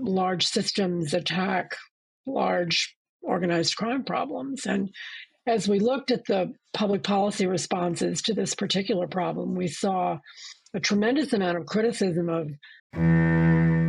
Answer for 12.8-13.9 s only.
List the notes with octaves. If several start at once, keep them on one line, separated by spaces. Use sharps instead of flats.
E2